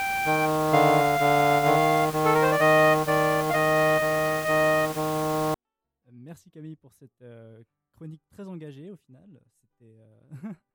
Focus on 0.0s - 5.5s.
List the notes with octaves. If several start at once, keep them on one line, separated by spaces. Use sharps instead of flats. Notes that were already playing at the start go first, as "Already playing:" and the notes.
Already playing: G5
D#3
D3 F5
D3
D#3
D#3
A4
A#4
C5
D5
D#3 D#5
D#3 D5
F5
D#3 D#5
D#3
D#3
D#3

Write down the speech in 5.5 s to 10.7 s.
Merci Camille pour cette euh, chronique très engagée au final. C'était euh,